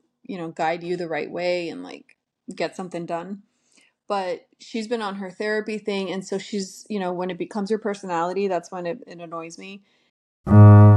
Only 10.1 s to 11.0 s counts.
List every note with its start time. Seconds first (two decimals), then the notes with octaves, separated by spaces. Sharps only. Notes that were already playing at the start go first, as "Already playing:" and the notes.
10.48 G#2